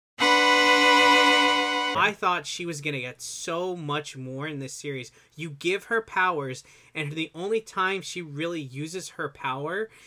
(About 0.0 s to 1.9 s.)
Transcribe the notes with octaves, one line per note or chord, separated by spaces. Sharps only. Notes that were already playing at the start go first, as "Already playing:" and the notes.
D4 B4 F#5 B5 C6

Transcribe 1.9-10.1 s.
I thought she was gonna get so much more in this series. You give her powers, and the only time she really uses her power